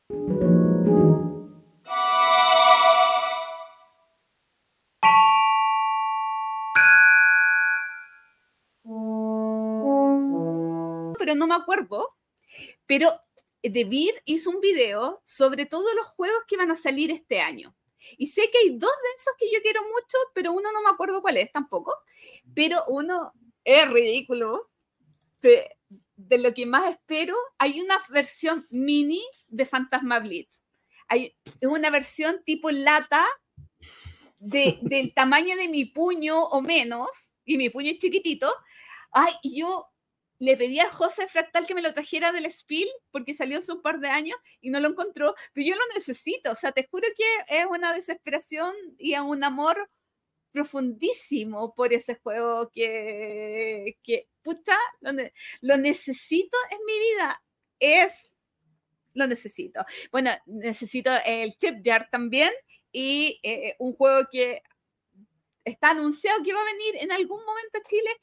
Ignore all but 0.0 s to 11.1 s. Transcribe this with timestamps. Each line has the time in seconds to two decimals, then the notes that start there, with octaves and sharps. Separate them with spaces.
0.10 D4 G#4
0.28 F#3 G3 B4
0.41 F3 A#3 D#4 C#5
0.65 G#3
0.84 G#3 A3 D4 D#4 G#4
0.96 D#3 E3 F#3 D4 F#4
1.90 E5 F#5 B5 D6
5.03 A5 C#6 B6 D7 F7
6.75 F6 F#6 G#6 D7 D#7
8.87 A3
9.83 C#4
10.30 E3